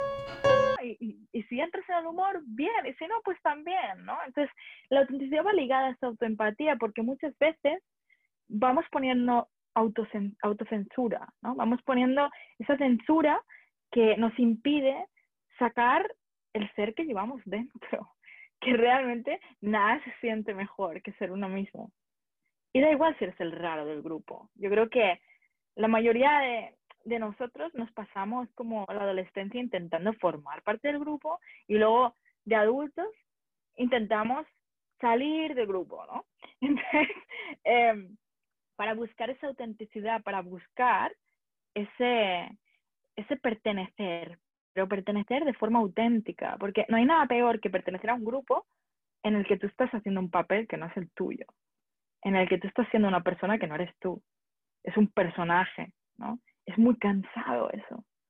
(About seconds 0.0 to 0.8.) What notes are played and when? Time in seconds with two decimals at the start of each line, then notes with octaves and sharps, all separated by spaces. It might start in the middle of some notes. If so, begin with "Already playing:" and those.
Already playing: C#5
0.44 C#5
0.49 C5